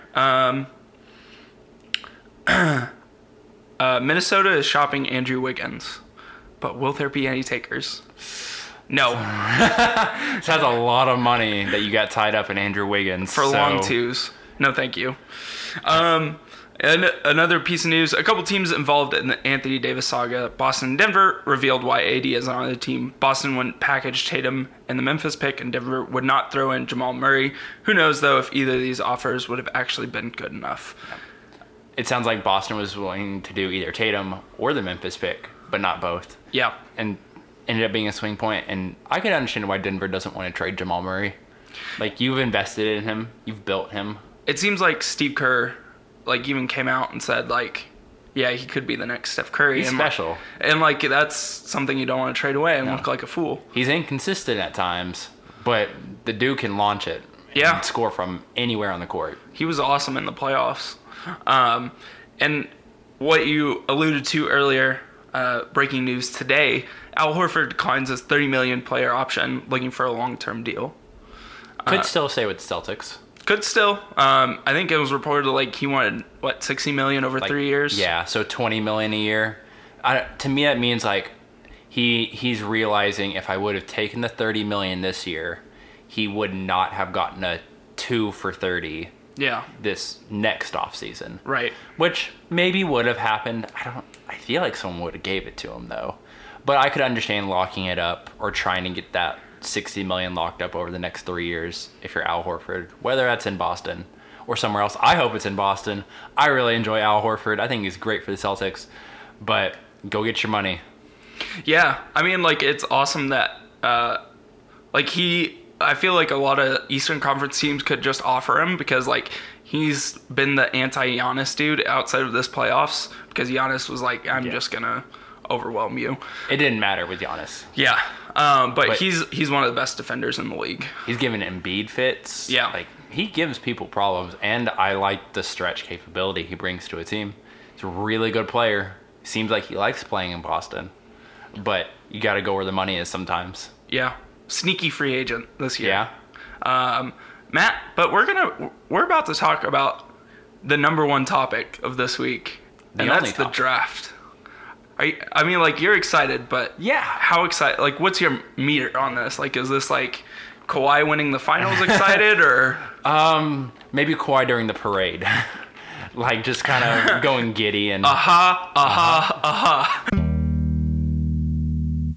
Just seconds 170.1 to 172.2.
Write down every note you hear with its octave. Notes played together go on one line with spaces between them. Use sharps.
D#2 G3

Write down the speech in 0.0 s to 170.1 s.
Um, uh, Minnesota is shopping Andrew Wiggins, but will there be any takers? No, This has a lot of money that you got tied up in Andrew Wiggins for so- long twos. No, thank you. Um, and another piece of news: a couple teams involved in the Anthony Davis saga. Boston and Denver revealed why AD is on the team. Boston wouldn't package Tatum and the Memphis pick, and Denver would not throw in Jamal Murray. Who knows though if either of these offers would have actually been good enough? It sounds like Boston was willing to do either Tatum or the Memphis pick, but not both. Yeah, and ended up being a swing. And I can understand why Denver doesn't want to trade Jamal Murray. Like you've invested in him, you've built him. it seems like Steve Kerr, like even came out and said like, yeah, he could be the next Steph Curry. He's and special. and like that's something you don't want to trade away and No. look like a fool. He's inconsistent at times, but the dude can launch it. Yeah. score from anywhere on the court. he was awesome in the playoffs. Um, and what you alluded to earlier, uh, breaking news today: Al Horford declines his 30 million player option, looking for a long-term deal. Could still stay with Celtics. Could still. Um, I think it was reported like he wanted what 60 million over Like, three years. Yeah, so twenty million a year. I, to me, that means like he he's realizing if I would have taken the thirty million this year, he would not have gotten a two for thirty Yeah. this next off season. Right. which maybe would have happened. I don't. I feel like someone would have gave it to him though, but I could understand locking it up or trying to get that sixty million locked up over the next three years if you're Al Horford, whether that's in Boston or somewhere else. I hope it's in Boston. I really enjoy Al Horford. I think he's great for the Celtics, but go get your money. Yeah, I mean, like it's awesome that, uh, like he. I feel like a lot of Eastern Conference teams could just offer him because like he's been the anti Giannis dude outside of this playoffs because Giannis was like, I'm Yeah. just gonna overwhelm you. It didn't matter with Giannis. Yeah, um, but, But- he's he's one of the best defenders in the league. He's giving Embiid fits. Yeah. like he gives people problems, and I like the stretch capability he brings to a team. He's a really good player. Seems like he likes playing in Boston, but you got to go where the money is sometimes. Yeah, sneaky free agent this year. Yeah. um, Matt. But we're gonna we're about to talk about the number one topic of this week, The and that's the draft. You, I mean, like you're excited, but Yeah. how excited? Like, what's your meter on this? Like, is this like Kawhi winning the finals excited, or Um, maybe Kawhi during the parade, like just kind of going giddy and aha, aha, aha?